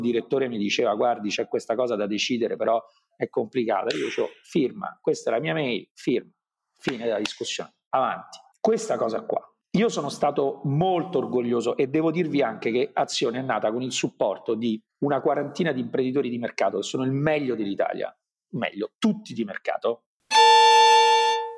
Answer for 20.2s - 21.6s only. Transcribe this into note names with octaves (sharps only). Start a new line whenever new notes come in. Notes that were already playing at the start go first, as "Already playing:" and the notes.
A#4 A5